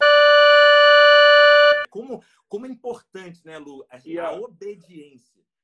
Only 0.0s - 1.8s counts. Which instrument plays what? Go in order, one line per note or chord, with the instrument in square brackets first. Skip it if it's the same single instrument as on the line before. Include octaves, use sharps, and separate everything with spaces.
[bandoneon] D5 F#6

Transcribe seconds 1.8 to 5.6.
Como, como é importante, né, Lu, a, a, a obediência.